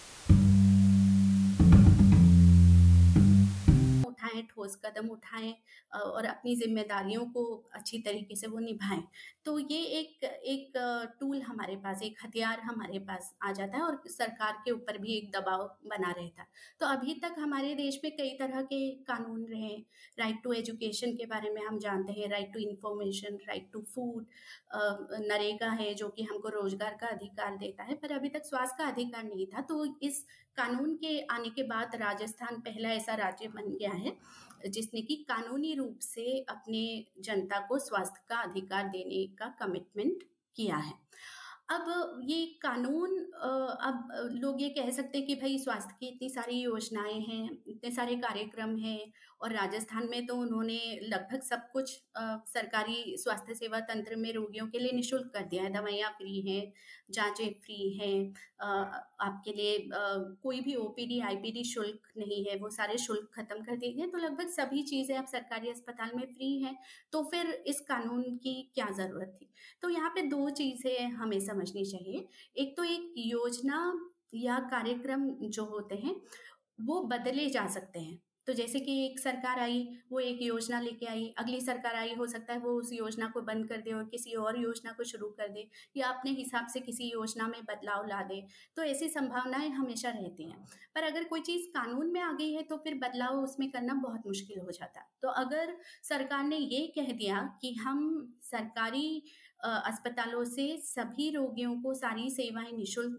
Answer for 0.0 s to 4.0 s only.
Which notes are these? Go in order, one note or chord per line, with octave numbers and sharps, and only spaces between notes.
G2
F2
G2
G2
G2
F2
G2
C3